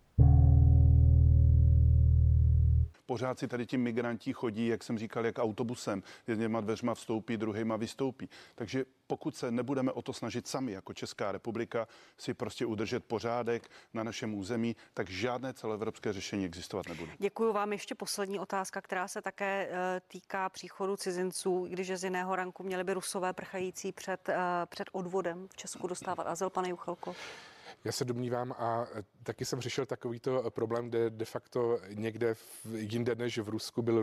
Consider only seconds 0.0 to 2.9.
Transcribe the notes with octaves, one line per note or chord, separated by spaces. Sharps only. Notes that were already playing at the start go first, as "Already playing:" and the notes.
D#1 C#3